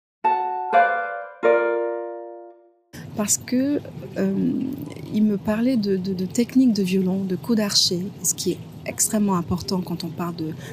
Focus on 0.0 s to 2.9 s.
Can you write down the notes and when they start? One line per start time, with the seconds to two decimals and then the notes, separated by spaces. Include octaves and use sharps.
0.24 F#4 F#5 A5
0.73 B4 C5 D5 F5
1.43 F4 A#4 D5